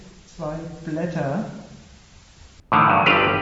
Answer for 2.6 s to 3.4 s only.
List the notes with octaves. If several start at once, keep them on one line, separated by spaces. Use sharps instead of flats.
A2 D3 D#3
G2 F#3
G1 G3 C4 G4 B4 F5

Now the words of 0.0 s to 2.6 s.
zwei Blätter